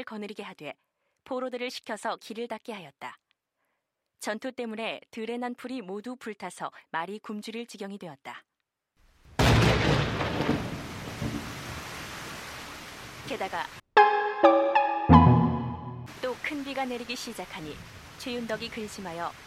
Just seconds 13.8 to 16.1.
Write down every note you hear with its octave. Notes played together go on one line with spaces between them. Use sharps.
G#4 G5 G#5 C6 G6 G#6
E4 C#5 G5 D6
G#5
F2 E3 A#3 B3 G#5 B5
B2